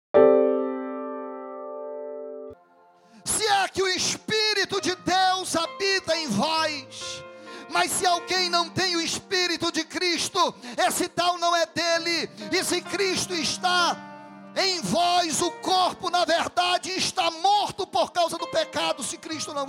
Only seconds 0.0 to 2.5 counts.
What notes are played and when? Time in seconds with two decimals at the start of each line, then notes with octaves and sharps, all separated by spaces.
0.14 C4 G4 A4 D5